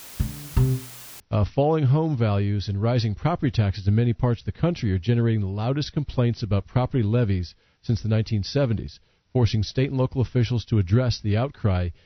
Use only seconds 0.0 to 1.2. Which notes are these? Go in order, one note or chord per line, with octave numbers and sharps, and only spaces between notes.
D3
C3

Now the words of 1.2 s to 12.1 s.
Uh, falling home values and rising property taxes in many parts of the country are generating the loudest complaints about property levies since the 1970s, forcing state and local officials to address the outcry